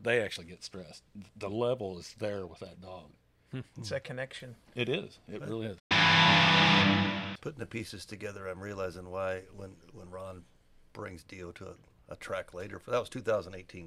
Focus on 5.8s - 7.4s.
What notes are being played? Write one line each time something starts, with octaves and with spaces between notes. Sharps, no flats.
G2 E3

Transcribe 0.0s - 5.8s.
they actually get stressed. The level is there with that dog. It's that connection. It is. It really is.